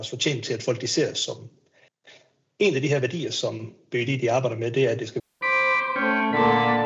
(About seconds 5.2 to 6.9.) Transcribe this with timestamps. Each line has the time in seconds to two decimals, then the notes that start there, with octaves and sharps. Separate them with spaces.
5.42 C5 B5 D6
5.96 A3 C#4 G5
6.33 A#2 D3 A#3 A5 B5